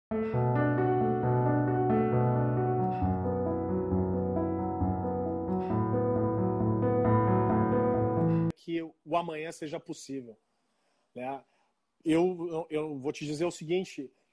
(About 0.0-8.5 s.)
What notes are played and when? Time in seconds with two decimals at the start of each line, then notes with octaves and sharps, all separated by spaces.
0.11 A3
0.33 B2
0.55 D4
0.78 F#4
1.00 A3
1.23 B2
1.46 D4
1.68 F#4
1.90 A3
2.12 B2
2.35 D4
2.57 F#4
2.79 F#3
3.02 F#2
3.24 B3
3.46 E4
3.69 F#3
3.91 F#2
4.13 B3
4.36 E4
4.58 F#3
4.80 F#2
5.03 B3
5.26 E4
5.48 F#3
5.70 A2
5.93 B3
6.16 A2
6.38 F#3
6.60 A2
6.82 B3
7.05 A2
7.27 F#3
7.50 A2
7.72 B3
7.94 A2
8.17 E3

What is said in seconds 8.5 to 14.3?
que o amanhã seja possível. Né? Eu, eu vou te dizer o seguinte: